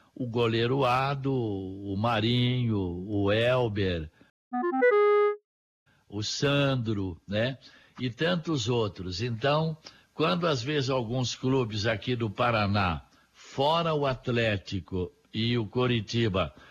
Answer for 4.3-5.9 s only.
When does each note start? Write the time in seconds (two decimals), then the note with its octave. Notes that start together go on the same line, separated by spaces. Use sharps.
4.53 B3
4.62 F4
4.72 C4
4.81 B4
4.91 G#4